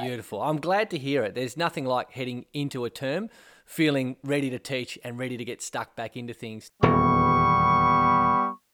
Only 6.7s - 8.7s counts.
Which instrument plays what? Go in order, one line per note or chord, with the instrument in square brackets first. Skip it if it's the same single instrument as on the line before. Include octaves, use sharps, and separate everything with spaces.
[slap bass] D#1 E2 E3 [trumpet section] G3 B3 C#6